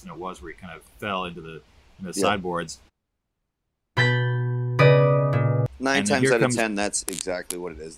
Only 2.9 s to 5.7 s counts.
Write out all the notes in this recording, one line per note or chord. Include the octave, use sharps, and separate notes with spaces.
B2 B5 G6 A6 B6
C#3 B4 D5 D#5 D#6
A#2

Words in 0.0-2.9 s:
than it was, where he kind of fell into the the yep. sideboards.